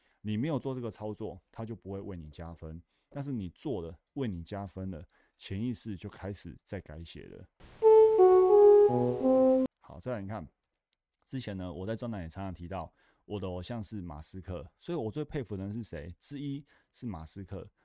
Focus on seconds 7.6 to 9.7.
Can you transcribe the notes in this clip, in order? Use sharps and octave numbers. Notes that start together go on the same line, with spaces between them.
A4
F#4
G#4
B2
C4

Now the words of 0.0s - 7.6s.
你没有做这个操作，它就不会为你加分。但是你做了，为你加分了，潜意识就开始在改写了。